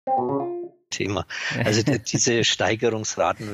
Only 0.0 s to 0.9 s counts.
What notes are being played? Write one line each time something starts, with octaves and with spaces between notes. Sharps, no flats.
C4
B2
C#3
F4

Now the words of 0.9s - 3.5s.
Thema. Also diese Steigerungsraten